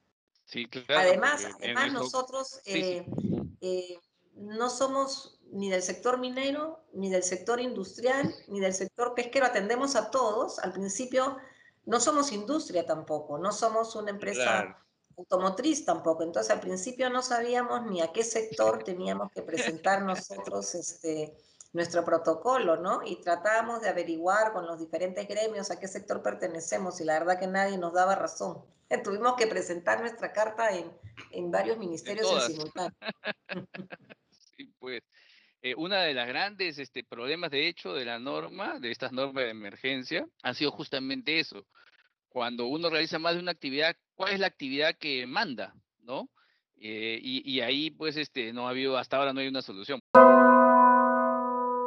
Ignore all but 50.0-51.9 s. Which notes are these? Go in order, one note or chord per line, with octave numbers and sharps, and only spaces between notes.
B3 C5 E5 C6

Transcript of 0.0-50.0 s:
Sí, claro. Además, además nosotros eh, eh, no somos ni del sector minero, ni del sector industrial, ni del sector pesquero, atendemos a todos. Al principio no somos industria tampoco, no somos una empresa automotriz tampoco. Entonces al principio no sabíamos ni a qué sector teníamos que presentar nosotros este, nuestro protocolo, ¿no? Y tratábamos de averiguar con los diferentes gremios a qué sector pertenecemos y la verdad que nadie nos daba razón. Tuvimos que presentar nuestra carta en, en varios ministerios en simultáneo. sí, pues. Eh, una de las grandes este, problemas, de hecho, de la norma, de estas normas de emergencia, ha sido justamente eso. Cuando uno realiza más de una actividad, ¿cuál es la actividad que manda? ¿No? Eh, y, ahí, pues, este, no ha habido, hasta ahora no hay una solución.